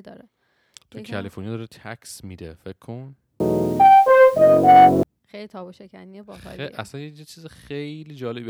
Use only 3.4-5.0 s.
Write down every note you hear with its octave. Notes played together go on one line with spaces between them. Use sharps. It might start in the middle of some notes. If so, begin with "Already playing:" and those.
Already playing: E2 B2 F#3 A3 D#4
G5
C5
F#1 F#2 F#3 B3 E4 D#5
F#5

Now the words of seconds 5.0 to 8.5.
خیلی تابو شکنی خیلی باحالیه اصلا یه چیز خیلی جالبی.